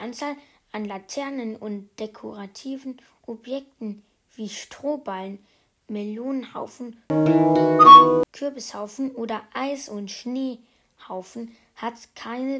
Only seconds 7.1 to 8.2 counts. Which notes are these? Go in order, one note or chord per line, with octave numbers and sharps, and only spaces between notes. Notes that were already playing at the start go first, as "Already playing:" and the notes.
Already playing: D#3 C#4
E3
F#4
D#6
B3 C#6